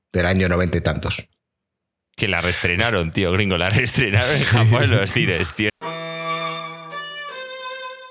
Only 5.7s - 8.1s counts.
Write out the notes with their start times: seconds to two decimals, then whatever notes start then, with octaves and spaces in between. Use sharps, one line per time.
5.81 E3 D6
6.91 D5
7.32 C5